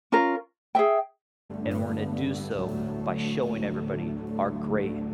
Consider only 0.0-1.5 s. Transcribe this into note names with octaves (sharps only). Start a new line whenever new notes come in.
C#4 F4 A#4
G#4 E5 G5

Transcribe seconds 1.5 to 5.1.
And we're going to do so by showing everybody our great